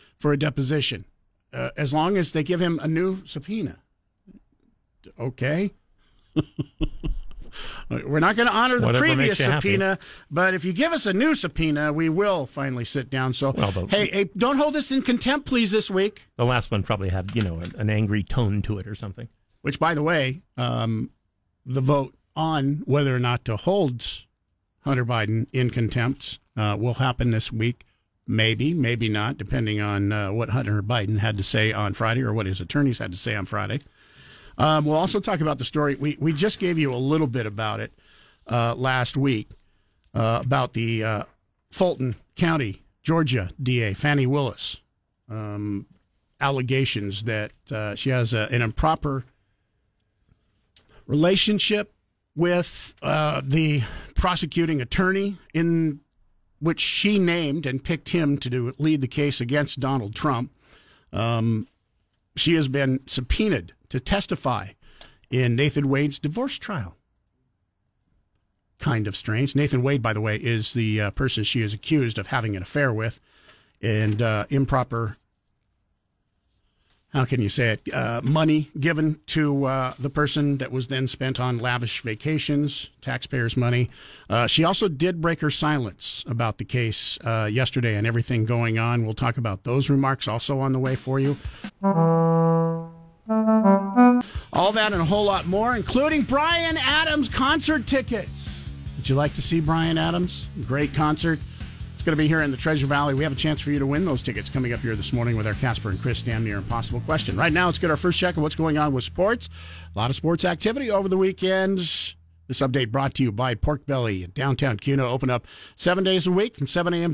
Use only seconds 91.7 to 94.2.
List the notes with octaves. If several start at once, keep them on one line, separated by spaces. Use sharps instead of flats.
G3
E3
A3
A3
G3
B3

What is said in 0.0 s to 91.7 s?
for a deposition uh, as long as they give him a new subpoena. Okay. We're not going to honor the Whatever previous subpoena, but if you give us a new subpoena, we will finally sit down. So, Well, the- hey, hey, don't hold us in contempt, please, this week. The last one probably had, you know, an, an angry tone to it or something. which, by the way, um, the vote on whether or not to hold Hunter Biden in contempt uh, will happen this week. Maybe, maybe not, depending on uh, what Hunter Biden had to say on Friday or what his attorneys had to say on Friday. Um, we'll also talk about the story. We, we just gave you a little bit about it uh, last week uh, about the uh, Fulton County, Georgia DA, Fani Willis, um, allegations that uh, she has a, an improper relationship with uh, the prosecuting attorney in which she named and picked him to do, lead the case against Donald Trump. Um, she has been subpoenaed to testify in Nathan Wade's divorce trial. Kind of strange. Nathan Wade, by the way, is the uh, person she is accused of having an affair with and uh, improper how can you say it? Uh, money given to uh, the person that was then spent on lavish vacations, taxpayers' money. Uh, she also did break her silence about the case uh, yesterday and everything going on. We'll talk about those remarks also on the way for you.